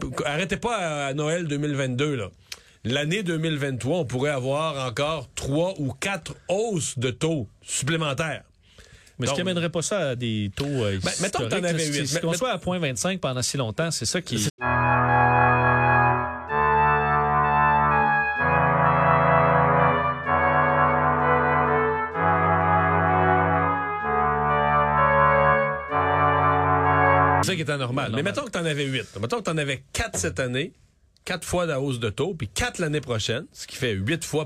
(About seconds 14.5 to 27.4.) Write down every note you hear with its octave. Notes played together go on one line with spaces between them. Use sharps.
E2 B2 G#5
G#5
D2 D3 A5
A5
G#5
E2 C#3 E3
E5
D5
E2 D3 C#5
B4
A4
F#2 E3 G#4
G#4
F#4
G#4
D2 D3
D5
C#5
F#2 D3 D5
C#5